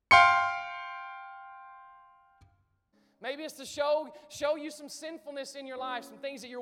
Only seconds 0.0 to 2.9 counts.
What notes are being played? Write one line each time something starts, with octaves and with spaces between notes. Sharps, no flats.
F5 G5 C6 C#7